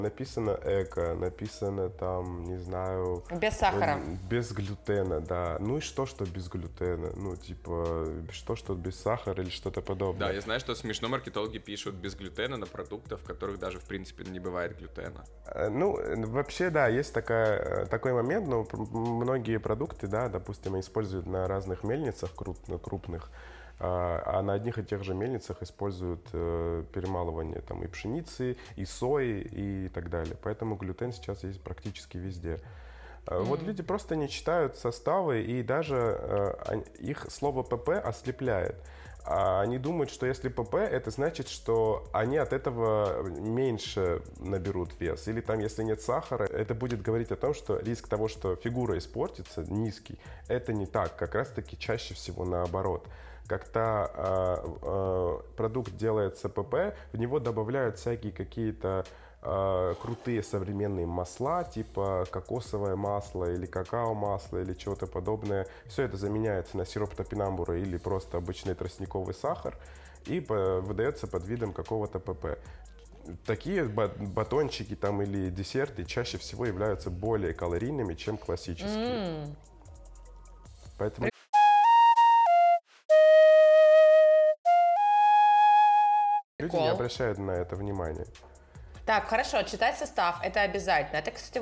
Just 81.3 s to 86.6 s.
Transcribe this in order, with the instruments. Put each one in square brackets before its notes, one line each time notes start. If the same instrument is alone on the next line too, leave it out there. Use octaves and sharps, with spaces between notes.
[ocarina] G#5
A#5
A#5
F5
D#5
F5
G#5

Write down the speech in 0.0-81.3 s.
написано эко, написано там, не знаю... Без сахара. Без глютена, да. Ну и что, что без глютена? Ну, типа, что, что без сахара или что-то подобное. Да, я знаю, что смешно маркетологи пишут без глютена на продуктах, в которых даже, в принципе, не бывает глютена. Э, ну, вообще, да, есть такая, э, такой момент, но многие продукты, да, допустим, используют на разных мельницах крупных, а, а на одних и тех же мельницах используют э, перемалывание там, и пшеницы, и сои, и так далее. Поэтому глютен сейчас есть практически везде. Mm-hmm. Вот люди просто не читают составы, и даже э, их слово ПП ослепляет. А они думают, что если ПП, это значит, что они от этого меньше наберут вес. Или там, если нет сахара, это будет говорить о том, что риск того, что фигура испортится, низкий. Это не так. Как раз-таки чаще всего наоборот когда э, э, продукт делается ПП, в него добавляют всякие какие-то э, крутые современные масла, типа кокосовое масло или какао-масло или чего-то подобное. Все это заменяется на сироп топинамбура или просто обычный тростниковый сахар и по, выдается под видом какого-то ПП. Такие батончики там или десерты чаще всего являются более калорийными, чем классические. Mm. Поэтому